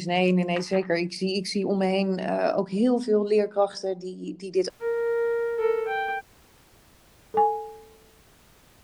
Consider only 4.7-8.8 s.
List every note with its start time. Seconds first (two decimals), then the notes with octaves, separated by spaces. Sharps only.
4.81 A#4
5.58 A4 A#4
5.87 G5
7.34 A4 G#5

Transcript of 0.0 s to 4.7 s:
Nee, nee, nee, zeker. Ik zie, ik zie om me heen uh, ook heel veel leerkrachten die, die dit